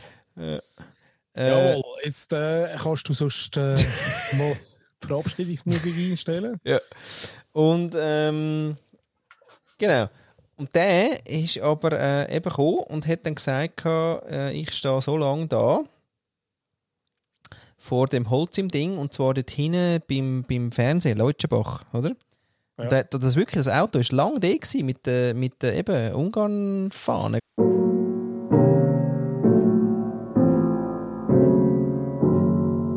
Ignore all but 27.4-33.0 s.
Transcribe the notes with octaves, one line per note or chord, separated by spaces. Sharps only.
A2 F#3 A#3
C3 D#3 A#3 C#4
A#1 A2 F#3 A3
A1 A2 F3 C4
D#2 C#3 F#3 A3 C4
F#1 F#2 D#3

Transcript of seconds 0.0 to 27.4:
Äh, äh, Jawohl, jetzt äh, kannst du sonst äh, mal die Verabschiedungsmusik einstellen. Ja. Und ähm, genau. Und der ist aber äh, eben gekommen und hat dann gesagt, äh, ich stehe so lange da vor dem Holz im Ding und zwar dort hinten beim, beim Fernsehen, Leutschenbach, oder? Ja. Und das wirklich, das Auto ist lang da gewesen mit der, mit der eben Ungarn-Fahne,